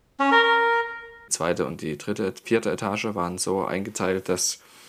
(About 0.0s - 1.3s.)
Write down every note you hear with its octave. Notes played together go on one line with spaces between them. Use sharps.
C#4
A#4
A#4